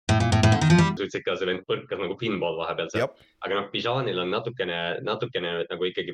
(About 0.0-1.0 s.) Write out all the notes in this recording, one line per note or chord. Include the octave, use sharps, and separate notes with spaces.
A2
A#2
A2
A2
D3
D#3
F3
G3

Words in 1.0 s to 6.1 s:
sa ütlesid ka, see vend põrkas nagu pinball vahepeal seal aga noh, Bijanil on natukene, natukene nagu ikkagi